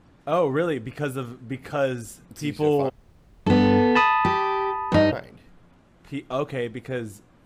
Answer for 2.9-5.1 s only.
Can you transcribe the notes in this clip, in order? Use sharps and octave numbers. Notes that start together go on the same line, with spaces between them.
G2 B3 A4
A5 B5 D#6
G4
G2 D#4